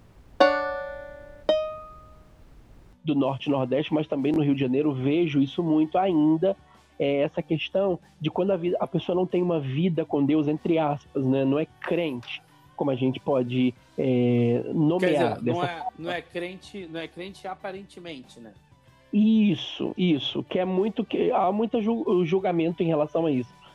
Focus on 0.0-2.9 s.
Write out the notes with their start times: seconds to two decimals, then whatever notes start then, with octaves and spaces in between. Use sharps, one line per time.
0.40 D4 C#5 F#5
1.49 D#5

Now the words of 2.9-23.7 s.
do norte e nordeste, mas também no Rio de Janeiro. Vejo isso muito ainda. É essa questão de quando a, vida, a pessoa não tem uma vida com Deus, entre aspas, né? não é crente, como a gente pode é, nomear. Dizer, não, é, não, é, crente, não é crente aparentemente, né? Isso, isso, que é muito que há muito julgamento em relação a isso.